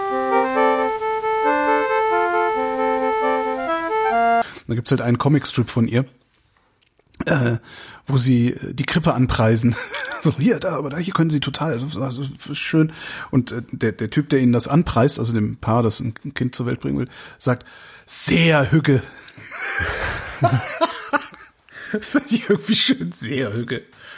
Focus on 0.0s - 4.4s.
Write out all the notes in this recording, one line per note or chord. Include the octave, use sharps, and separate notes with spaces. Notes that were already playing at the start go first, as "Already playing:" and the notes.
Already playing: G4
C4
C4 A#4
C5
A4 D5
A4
A4
A4
D4 C5
A4
A4
F4
A4
C4
A4
A4
C4 D5
C4
F5
E4 E5
A4
G5
A#3 F5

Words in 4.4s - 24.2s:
Da gibt es halt einen Comicstrip von ihr, äh, wo sie äh, die Krippe anpreisen. so, hier, da, aber da, hier können sie total, also, schön. Und äh, der, der Typ, der ihnen das anpreist, also dem Paar, das ein Kind zur Welt bringen will, sagt, sehr Hügge. Fand ich irgendwie schön, sehr Hügge.